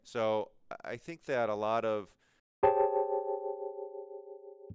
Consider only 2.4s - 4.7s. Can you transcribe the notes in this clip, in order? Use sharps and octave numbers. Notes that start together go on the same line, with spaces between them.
G4 G#4 C5 C#5 G5 A5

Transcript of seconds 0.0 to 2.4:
So I think that a lot of